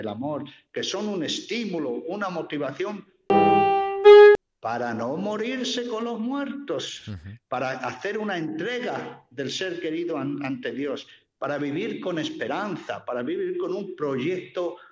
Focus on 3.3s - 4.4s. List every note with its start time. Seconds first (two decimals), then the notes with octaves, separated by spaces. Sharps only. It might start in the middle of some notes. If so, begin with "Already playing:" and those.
Already playing: G#2 E3 G3 G4
4.04 G#4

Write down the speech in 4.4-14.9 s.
para no morirse con los muertos, uh -huh. para hacer una entrega del ser querido an ante Dios, para vivir con esperanza, para vivir con un proyecto